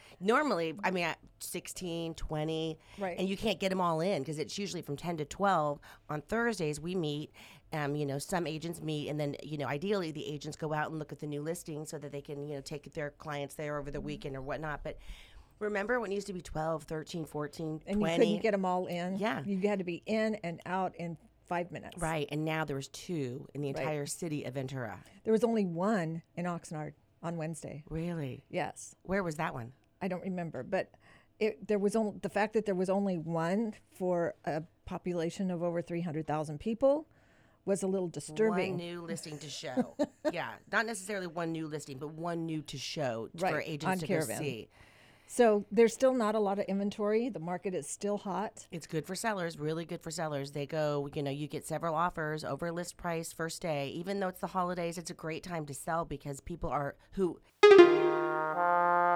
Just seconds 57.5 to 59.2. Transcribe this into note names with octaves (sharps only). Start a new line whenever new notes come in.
G#4
G4
D#3 F4
F3